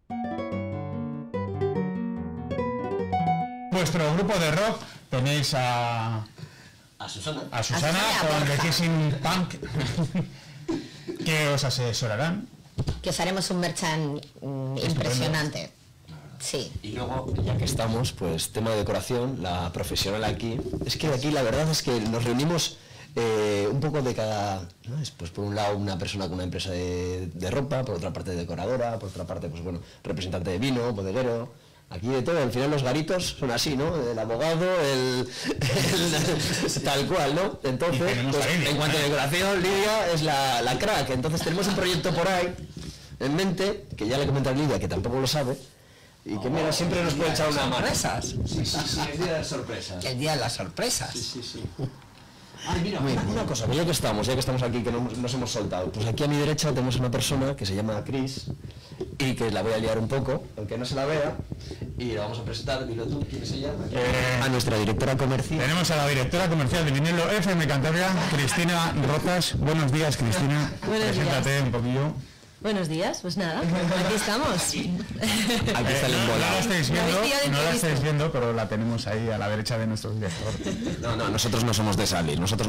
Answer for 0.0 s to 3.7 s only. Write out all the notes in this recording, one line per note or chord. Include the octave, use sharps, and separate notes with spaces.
A#3 F#5
D5
E4
C#5
G2 C#5
D3
A#3
D4
G2 B4
G4
D3
G4
F#3 A#4
A#3
E2
B2
C#5
A#3 B4
D4
F#4
G4
F#2 A#4
F#5
E3
F#5
B3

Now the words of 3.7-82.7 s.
vuestro grupo de rock, tenéis a, a Susana. a Susana con The. Kissing Punk que os asesorarán. que os haremos un merchan mm, impresionante. Sí. Y luego, ya que estamos, pues tema de decoración, la profesional aquí. Es que aquí la verdad es que nos reunimos eh, un poco de cada... ¿no? Es, pues por un lado una persona con una empresa de, de ropa, por otra parte decoradora, por otra parte, pues bueno, representante de vino, bodeguero. Aquí de todo, al final los garitos son así, ¿no? El abogado, el, el- tal cual, ¿no? Entonces, pues, en cuanto a decoración, Lidia es la, la crack. Entonces tenemos un proyecto por ahí en mente, que ya le comenté a Lidia, que tampoco lo sabe, y que mira, siempre nos puede echar una mano. sorpresas. Sí, sí, sí, es día de sorpresas. El día de las sorpresas. Ay, mira, una cosa, que ya que estamos, ya que estamos aquí, que no- nos hemos soltado, pues aquí a mi derecha tenemos una persona que se llama Chris y que la voy a liar un poco, aunque no se la vea, y la vamos a presentar, dilo tú, ¿quién es ella? Eh, a nuestra directora comercial. Tenemos a la directora comercial de Vinilo FM Cantabria, Cristina Rozas. Buenos días, Cristina. Buenos días. Preséntate un poquillo. Buenos días, pues nada, aquí estamos. Aquí está el no, no la embolado. estáis viendo, no la estáis viendo, pero la tenemos ahí a la derecha de nuestro director. No, no, nosotros no somos de salir, nosotros